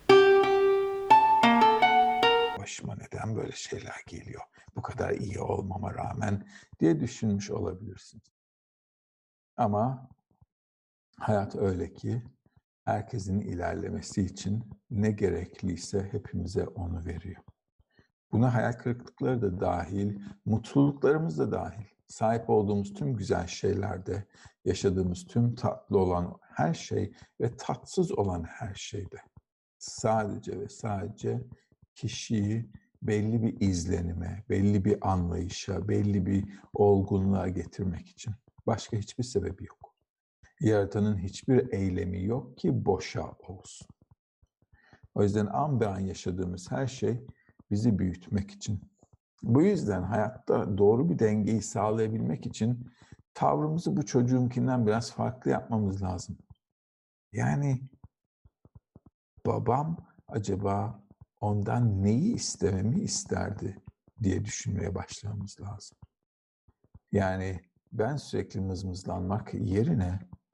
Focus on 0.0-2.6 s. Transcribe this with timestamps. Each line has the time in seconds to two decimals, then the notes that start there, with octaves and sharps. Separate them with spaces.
0.09 G4
0.43 G4
1.10 A5
1.43 A#3
1.61 A4
1.82 F#5
2.23 A#4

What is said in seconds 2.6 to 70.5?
başıma neden böyle şeyler geliyor? Bu kadar iyi olmama rağmen diye düşünmüş olabilirsiniz. Ama hayat öyle ki herkesin ilerlemesi için ne gerekliyse hepimize onu veriyor. Buna hayal kırıklıkları da dahil, mutluluklarımız da dahil. Sahip olduğumuz tüm güzel şeylerde, yaşadığımız tüm tatlı olan her şey ve tatsız olan her şeyde. Sadece ve sadece kişiyi belli bir izlenime, belli bir anlayışa, belli bir olgunluğa getirmek için. Başka hiçbir sebebi yok. Yaratanın hiçbir eylemi yok ki boşa olsun. O yüzden an be an yaşadığımız her şey bizi büyütmek için. Bu yüzden hayatta doğru bir dengeyi sağlayabilmek için tavrımızı bu çocuğunkinden biraz farklı yapmamız lazım. Yani babam acaba ondan neyi istememi isterdi diye düşünmeye başlamamız lazım. Yani ben sürekli mızmızlanmak yerine